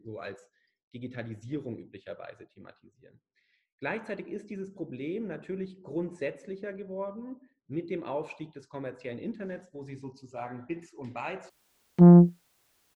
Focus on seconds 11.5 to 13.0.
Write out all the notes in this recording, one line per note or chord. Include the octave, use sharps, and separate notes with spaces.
F3